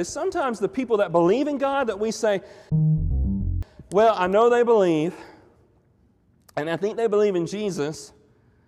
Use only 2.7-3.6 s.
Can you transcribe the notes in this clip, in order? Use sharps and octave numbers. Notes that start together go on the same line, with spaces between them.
D#3
F1
C2
G2
F1